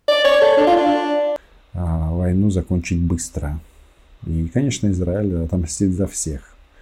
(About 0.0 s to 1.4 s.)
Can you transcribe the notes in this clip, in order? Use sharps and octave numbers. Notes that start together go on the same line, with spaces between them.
D5
C#5
A4
D4
F4
D4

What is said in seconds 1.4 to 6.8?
а, войну закончить быстро. И, конечно, Израиль отомстит за всех.